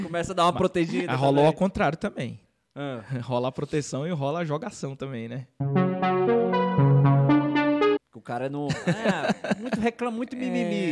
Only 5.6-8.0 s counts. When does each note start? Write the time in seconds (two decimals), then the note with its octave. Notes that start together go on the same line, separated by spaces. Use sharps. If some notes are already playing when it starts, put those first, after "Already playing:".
Already playing: C#3
5.75 F#3
6.02 F#3
6.27 A#3
6.53 B4
6.78 C#3
7.04 C#3
7.29 D4
7.55 D4
7.81 G#4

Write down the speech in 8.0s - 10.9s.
que o cara não. Ah, muito reclama, muito mimimi.